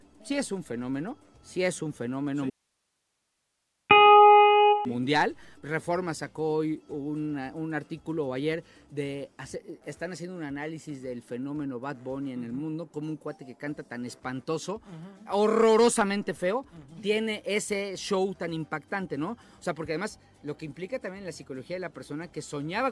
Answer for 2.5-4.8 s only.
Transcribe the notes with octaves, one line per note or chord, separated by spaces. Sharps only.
G#4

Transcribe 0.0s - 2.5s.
sí es un fenómeno, sí es un fenómeno Sí.